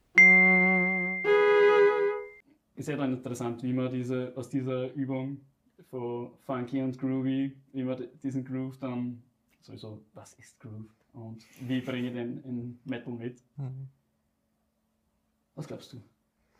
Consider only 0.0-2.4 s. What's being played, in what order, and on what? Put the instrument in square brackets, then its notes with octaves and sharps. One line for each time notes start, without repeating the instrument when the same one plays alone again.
[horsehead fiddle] F#3 [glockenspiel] C7
[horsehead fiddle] G#4 B4